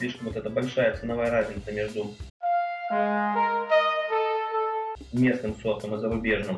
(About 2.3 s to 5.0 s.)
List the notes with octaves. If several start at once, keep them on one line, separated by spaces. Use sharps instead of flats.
F5
G#3
A#4
D#5
A4
A4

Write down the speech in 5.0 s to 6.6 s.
местным сортом и зарубежным.